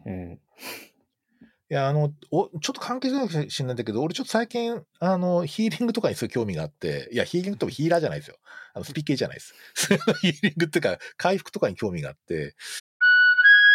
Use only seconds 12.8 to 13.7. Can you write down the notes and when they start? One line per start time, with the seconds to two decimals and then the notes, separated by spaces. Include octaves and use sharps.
13.01 F#6
13.37 F#6
13.44 G#6